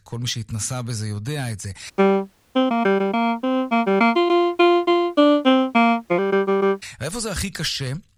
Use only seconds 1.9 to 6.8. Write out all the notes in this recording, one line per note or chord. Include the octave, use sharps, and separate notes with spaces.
G3
C4
A#3
G3
G3
A#3
C4
A#3
G3
A#3
F4
F4
F4
F4
D4
C4
A#3
F3
G3
G3
G3
G3